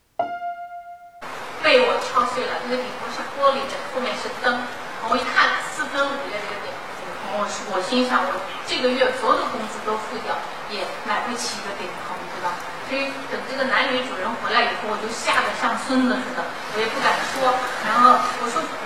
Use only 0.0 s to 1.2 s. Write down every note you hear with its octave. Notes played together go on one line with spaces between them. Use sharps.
F5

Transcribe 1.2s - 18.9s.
被我敲碎了，那个顶棚是玻璃的，后面是灯。我一看四分五裂这个顶棚，我我心想我这个月所有的工资都付掉，也买不起一个顶棚，对吧？所以等这个男女主人回来以后，我就吓得像孙子似的，我也不敢说。然后我说